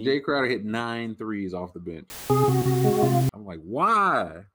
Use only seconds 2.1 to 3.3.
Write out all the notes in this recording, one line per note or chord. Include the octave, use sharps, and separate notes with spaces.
C3 G#4
C3 F#4
C3 F#4
G#3
C3 F4